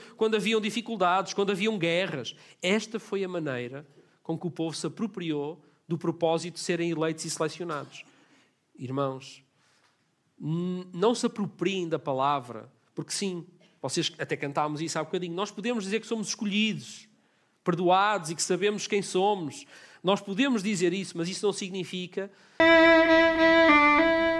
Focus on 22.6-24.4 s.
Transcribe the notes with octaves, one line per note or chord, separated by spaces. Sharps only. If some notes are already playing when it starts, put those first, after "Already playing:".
Already playing: E4
E4
E4
D4
E4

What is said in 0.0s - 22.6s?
quando haviam dificuldades, quando haviam guerras. Esta foi a maneira com que o povo se apropriou do propósito de serem eleitos e selecionados. Irmãos, não se apropriem da palavra, porque sim, vocês até cantámos isso há bocadinho, nós podemos dizer que somos escolhidos, perdoados e que sabemos quem somos. Nós podemos dizer isso, mas isso não significa,